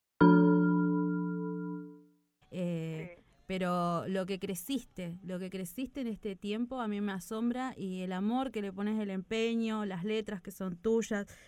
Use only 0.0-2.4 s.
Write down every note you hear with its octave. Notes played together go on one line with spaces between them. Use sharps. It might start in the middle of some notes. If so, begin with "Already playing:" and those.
F3 D4 A4 B5 F6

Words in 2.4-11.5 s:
Eh, sí. Pero lo que creciste, lo que creciste en este tiempo a mí me asombra y el amor que le pones, el empeño, las letras que son tuyas,